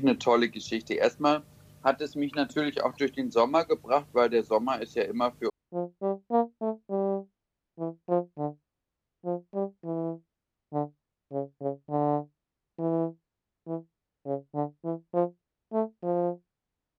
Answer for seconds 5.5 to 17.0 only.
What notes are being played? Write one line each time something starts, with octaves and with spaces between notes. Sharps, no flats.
F3
G3
A#3
A3
G3
E3
F3
D3
F3
G3
E3
D3
C#3
C#3
D3
E3
E3
C#3
D3
E3
F3
A3
F3